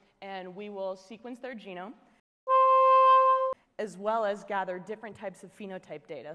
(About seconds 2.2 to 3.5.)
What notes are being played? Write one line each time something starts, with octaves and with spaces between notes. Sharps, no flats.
C5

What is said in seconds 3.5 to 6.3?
as well as gather different types of phenotype data.